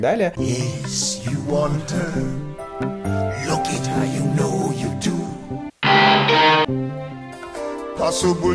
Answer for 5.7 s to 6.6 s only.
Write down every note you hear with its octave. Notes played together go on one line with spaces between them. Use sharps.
C#2 G4
D#4 A#4